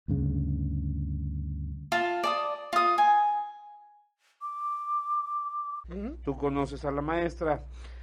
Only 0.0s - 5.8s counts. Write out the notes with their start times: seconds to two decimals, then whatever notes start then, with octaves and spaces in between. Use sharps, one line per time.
0.08 D2 G2 C#3
1.92 F4 A5
2.24 D5 A5 D#6
2.73 F4 D#6
2.98 G#5
4.42 D6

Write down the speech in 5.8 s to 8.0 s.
tú conoces a la maestra.